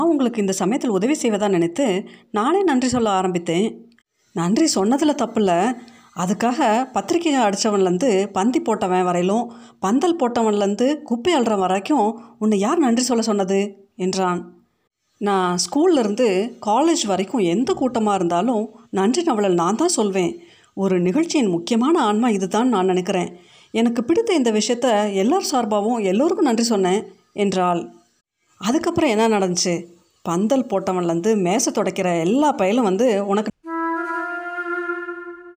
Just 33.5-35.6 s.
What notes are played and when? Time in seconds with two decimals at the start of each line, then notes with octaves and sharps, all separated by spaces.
33.64 E4
33.95 F4
34.04 E4
34.13 F4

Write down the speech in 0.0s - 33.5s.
உங்களுக்கு இந்த சமயத்தில் உதவி செய்வதாக நினைத்து நானே நன்றி சொல்ல ஆரம்பித்தேன். நன்றி சொன்னதில் தப்பில்லை அதுக்காக பத்திரிக்கை அடித்தவன்லேருந்து பந்தி போட்டவன் வரையிலும் பந்தல் போட்டவன்லேருந்து குப்பை அழுற வரைக்கும் உன்னை யார் நன்றி சொல்ல சொன்னது? என்றான். நான் ஸ்கூல்லேருந்து காலேஜ் வரைக்கும் எந்த கூட்டமாக இருந்தாலும் நன்றி நவலல் நான் தான் சொல்வேன். ஒரு நிகழ்ச்சியின் முக்கியமான ஆன்மா இதுதான் நான் நினைக்கிறேன். எனக்கு பிடித்த இந்த விஷயத்த எல்லார் சார்பாகவும் எல்லோருக்கும் நன்றி சொன்னேன் என்றாள். அதுக்கப்புறம் என்ன நடந்துச்சு? பந்தல் போட்டவன்லேருந்து மேசை துடைக்கிற எல்லா பயலும் வந்து உனக்கு